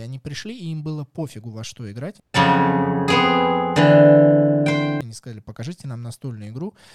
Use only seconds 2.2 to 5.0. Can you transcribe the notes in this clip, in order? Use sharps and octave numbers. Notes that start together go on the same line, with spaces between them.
F2 C#3 F#3 A5
B3 C4 G#4
D3 E3
C5 G5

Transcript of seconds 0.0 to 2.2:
Они пришли, и им было пофигу во что играть.